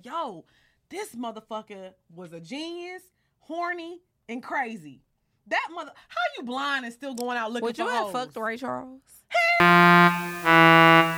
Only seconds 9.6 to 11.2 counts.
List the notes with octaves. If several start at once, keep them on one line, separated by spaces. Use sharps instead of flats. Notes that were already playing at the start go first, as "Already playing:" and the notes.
Already playing: F3
E3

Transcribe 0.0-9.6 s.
yo, this motherfucker was a genius, horny, and crazy. That mother how you blind and still going out looking Would for you have hoes? fucked Ray Charles? Hell